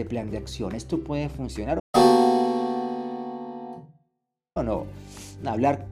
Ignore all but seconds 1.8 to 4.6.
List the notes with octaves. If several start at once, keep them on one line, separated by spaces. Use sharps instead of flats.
D3 A#3 B3 D4 F#4 G4